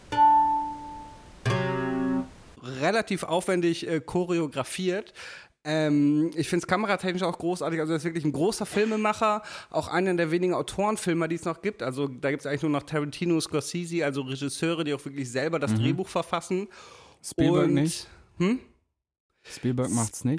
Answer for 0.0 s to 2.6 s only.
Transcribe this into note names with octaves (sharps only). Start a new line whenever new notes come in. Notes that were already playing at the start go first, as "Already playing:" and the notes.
D4
C3 F#3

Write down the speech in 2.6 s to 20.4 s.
relativ aufwendig äh, choreografiert. Ähm, ich finde es kameratechnisch auch großartig. Also er ist wirklich ein großer Filmemacher, auch einer der wenigen Autorenfilmer, die es noch gibt. Also da gibt es eigentlich nur noch Tarantino, Scorsese, also Regisseure, die auch wirklich selber das Drehbuch verfassen. Spielberg Und nicht. Spielberg macht's nicht.